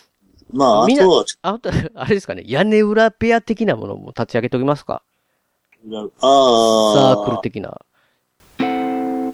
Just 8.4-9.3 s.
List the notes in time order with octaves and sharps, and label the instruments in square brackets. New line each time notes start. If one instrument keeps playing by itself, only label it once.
[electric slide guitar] C4 E4 A4 C5 D5 F#5